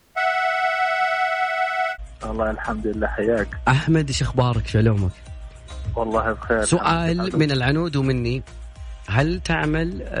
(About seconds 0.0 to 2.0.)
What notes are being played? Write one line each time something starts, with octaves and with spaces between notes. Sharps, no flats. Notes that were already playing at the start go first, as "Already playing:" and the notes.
E5 F#5